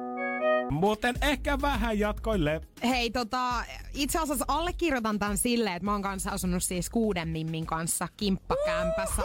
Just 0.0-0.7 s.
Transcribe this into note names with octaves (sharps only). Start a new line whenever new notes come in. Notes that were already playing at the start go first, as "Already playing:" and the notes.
Already playing: B2 B3
C#5
B2 B3 D#5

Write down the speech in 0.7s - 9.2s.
Muuten ehkä vähän jatkoille. Hei, tota, itse asiassa allekirjoitan tämän silleen, että mä oon kanssa asunut siis kuuden mimmin kanssa kimppakämpässä